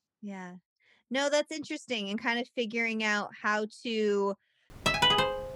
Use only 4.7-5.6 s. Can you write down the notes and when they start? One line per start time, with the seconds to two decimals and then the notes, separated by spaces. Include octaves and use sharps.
4.86 E5
4.94 G#5
5.02 B4
5.10 G#4
5.18 C5